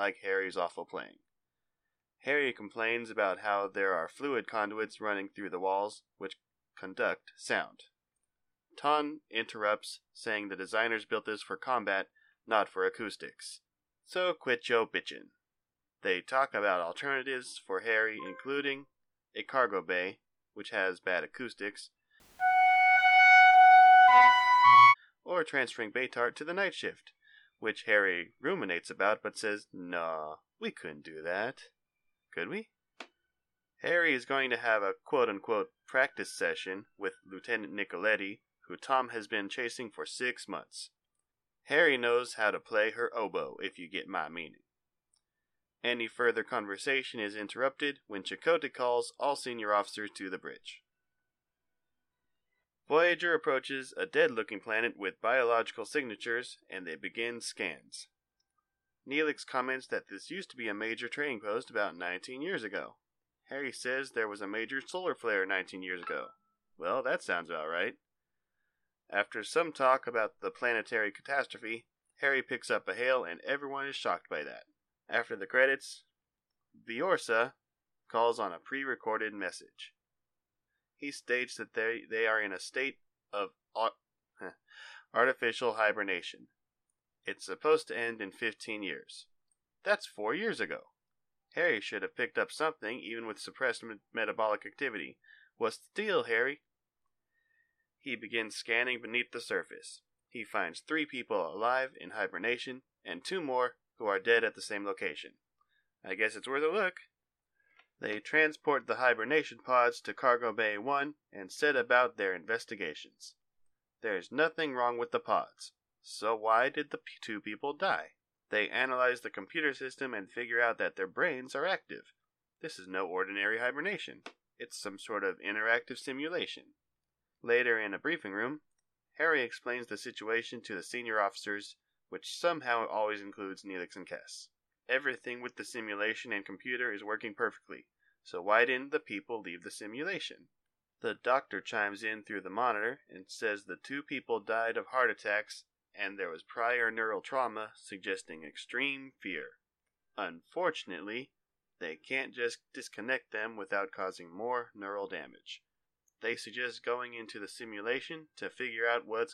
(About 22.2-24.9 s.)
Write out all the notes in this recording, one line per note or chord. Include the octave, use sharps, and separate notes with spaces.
F#5
F#5
F#5
B5
C#6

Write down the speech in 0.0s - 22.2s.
like Harry's awful playing. Harry complains about how there are fluid conduits running through the walls, which conduct sound. Tom interrupts, saying the designers built this for combat, not for acoustics. So quit yo bitchin'. They talk about alternatives for Harry, including a cargo bay, which has bad acoustics,